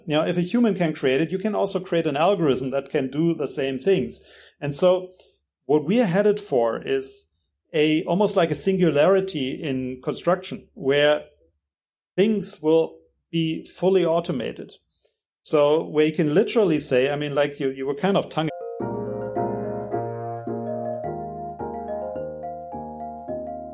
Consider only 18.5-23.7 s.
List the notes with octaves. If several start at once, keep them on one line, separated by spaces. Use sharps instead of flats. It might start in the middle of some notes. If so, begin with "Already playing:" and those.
Already playing: C5 F5
A#4
C2 A#2 G#3 F4 G#4 A#4
G#4
C5
C5
C2 A#2 G#3 F4 A#4 F5
D#5
A#2 A#3 F4 G#4 F5
A#2 A#3 F4 G#4 F5
D#5
D#5
D#2 D#3 G#3 F4 A#4 F5
D#2 D#3 G#3 F4 A#4 G#5
F5
D#5
C5
D#2 D#3 A#3 C5
F5
D#2 D#3 A#3 G#5
F5
D#2 D#3 C4 F4 D#5
F5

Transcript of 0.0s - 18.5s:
You know, if a human can create it, you can also create an algorithm that can do the same things. And so what we are headed for is a, almost like a singularity in construction where things will be fully automated. So where you can literally say, I mean, like you, you were kind of tongue